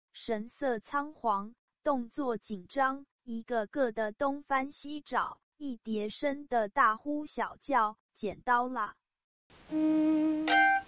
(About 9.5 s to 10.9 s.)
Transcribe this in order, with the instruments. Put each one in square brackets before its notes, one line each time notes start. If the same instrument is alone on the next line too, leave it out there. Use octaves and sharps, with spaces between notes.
[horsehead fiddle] D#4
[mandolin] F5 G5 G6